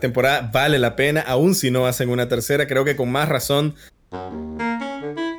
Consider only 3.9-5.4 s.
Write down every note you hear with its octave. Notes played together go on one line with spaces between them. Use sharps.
F#2
D#2
A#3
C#4
D3
E4